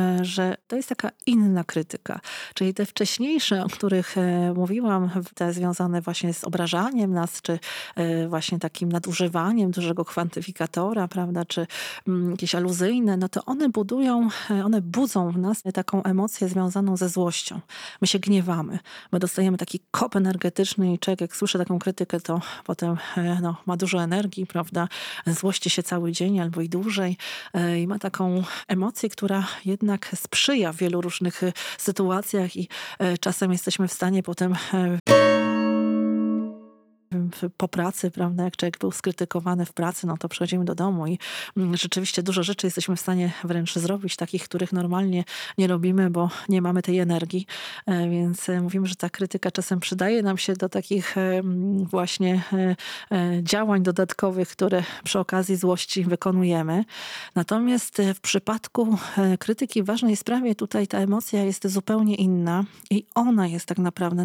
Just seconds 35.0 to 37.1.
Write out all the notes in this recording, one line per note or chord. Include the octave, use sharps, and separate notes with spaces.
A3 D#4 C#5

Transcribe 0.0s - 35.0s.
y, że to jest taka inna krytyka. Czyli te wcześniejsze, o których y, mówiłam, te związane właśnie z obrażaniem nas, czy właśnie takim nadużywaniem dużego kwantyfikatora, prawda, czy mm, jakieś aluzyjne, no to one budują, one budzą w nas taką emocję związaną ze złością. My się gniewamy. My dostajemy taki kop energetyczny i człowiek, jak słyszę taką krytykę, to potem no, ma dużo energii, prawda, złości się cały cały dzień albo i dłużej i ma taką emocję, która jednak sprzyja w wielu różnych sytuacjach i czasem jesteśmy w stanie potem